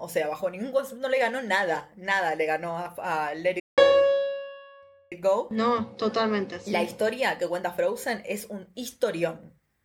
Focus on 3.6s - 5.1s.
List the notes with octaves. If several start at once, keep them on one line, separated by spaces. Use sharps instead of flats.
C#5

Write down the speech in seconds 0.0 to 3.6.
O sea, bajo ningún concepto no le ganó nada, nada le ganó a, a Let